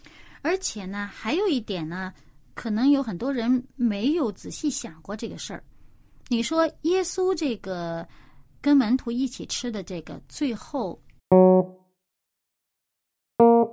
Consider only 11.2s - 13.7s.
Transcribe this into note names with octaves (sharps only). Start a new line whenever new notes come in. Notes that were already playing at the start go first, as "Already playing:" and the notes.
F#3
A#3